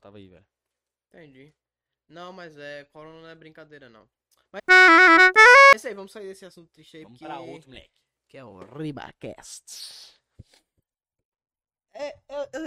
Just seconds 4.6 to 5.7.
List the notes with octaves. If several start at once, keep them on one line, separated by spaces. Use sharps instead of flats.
F#4
E4
F#4
E4
F#4
A4
B4
C#5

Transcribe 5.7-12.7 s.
é isso aí, vamos sair desse assunto triste aí, Vamos porque... pra outro, moleque. que é o Ribacast. É, eu, eu,